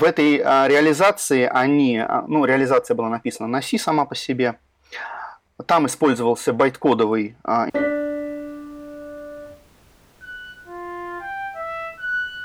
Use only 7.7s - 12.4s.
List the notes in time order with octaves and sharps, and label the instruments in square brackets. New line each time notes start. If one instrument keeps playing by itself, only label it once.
[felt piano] D4 D5 B6
[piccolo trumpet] F#6
F4
G5
E5
F#6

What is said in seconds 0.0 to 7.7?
этой а, реализации они, а, ну, реализация была написана на C сама по себе. Там использовался байткодовый а,